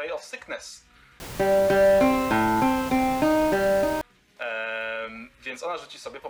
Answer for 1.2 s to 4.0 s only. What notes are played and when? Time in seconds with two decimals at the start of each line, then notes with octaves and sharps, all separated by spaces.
1.39 G3
1.70 G3
2.01 C4
2.31 A2
2.62 C4
2.91 C4
3.22 D#4
3.52 G3
3.83 D#4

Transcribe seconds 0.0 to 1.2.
Ray of Sickness.